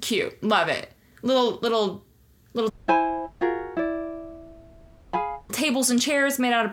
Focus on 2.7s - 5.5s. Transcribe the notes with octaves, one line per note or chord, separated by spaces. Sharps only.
E4 C5 G#5 B5
F4 F#4 G#4 A#4
E4 D5
G#4 F5 G#5 B5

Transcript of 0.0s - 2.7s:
cute. Love it. Little little little